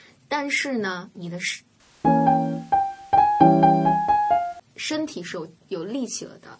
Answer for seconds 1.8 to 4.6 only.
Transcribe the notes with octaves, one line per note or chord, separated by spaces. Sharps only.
E3 A#3 C#4 G#5
G5
G5
G5
G#5
E3 G3 C#4 E4 G5
G5
G#5
G#5
F5